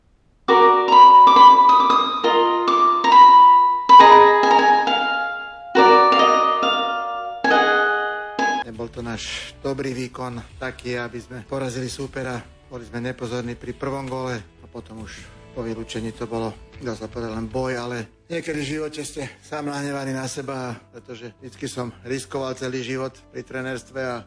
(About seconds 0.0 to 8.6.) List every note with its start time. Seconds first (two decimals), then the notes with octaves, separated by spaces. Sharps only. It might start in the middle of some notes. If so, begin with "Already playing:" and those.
0.48 F#4 A#4 D5 D6
0.88 A#5
0.92 B5
1.27 D6
1.36 B5
1.69 D#6
1.80 D6
1.90 D#6
2.24 F4 A#4 D#5
2.68 D6
3.04 A#5
3.12 B5
3.89 B5
3.99 G#4 D#5 A#5
4.43 G#5
4.51 A#5
4.59 G#5
4.87 F5
5.75 F#4 A#4 D5
6.12 F5
6.19 D#5
6.63 F5
7.44 G#5
7.50 G#4 D#5 F#5
8.39 G#5